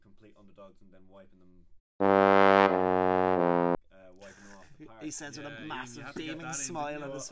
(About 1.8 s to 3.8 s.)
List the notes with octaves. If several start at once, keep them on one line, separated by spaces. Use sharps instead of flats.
G2
F#2
F2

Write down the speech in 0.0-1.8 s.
complete underdogs, and then wiping them,